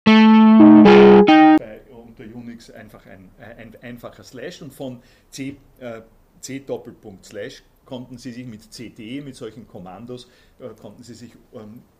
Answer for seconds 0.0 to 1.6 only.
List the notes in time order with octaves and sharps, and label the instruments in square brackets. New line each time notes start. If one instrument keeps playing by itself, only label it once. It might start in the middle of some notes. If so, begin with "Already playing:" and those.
[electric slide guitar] A3
[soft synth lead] D#4
[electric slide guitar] G3 F4 [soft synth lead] G#4
[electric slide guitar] D#4 [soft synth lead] G5